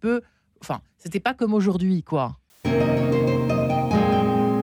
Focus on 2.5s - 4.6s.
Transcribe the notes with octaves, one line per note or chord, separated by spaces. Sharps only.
C3 D#3 A#3 C#4 A#4
D#5
C#5
C5
C5
D#5
G5
A#2 G#3 C4 G#5
G5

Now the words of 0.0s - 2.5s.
peu. Enfin, c'était pas comme aujourd'hui, quoi.